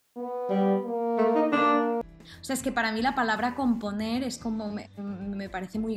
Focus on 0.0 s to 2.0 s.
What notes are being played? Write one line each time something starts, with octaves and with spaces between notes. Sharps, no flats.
B3
G3
A#3
A3
D#4
A#3 D4